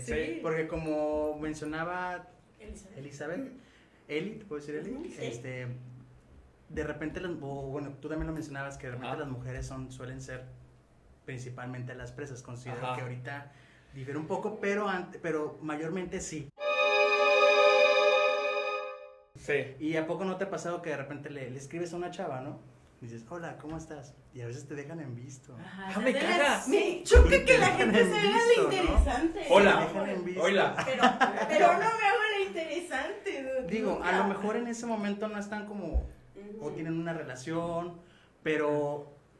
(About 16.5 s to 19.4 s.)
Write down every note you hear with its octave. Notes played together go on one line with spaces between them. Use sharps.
G#4 C5 D5 D#6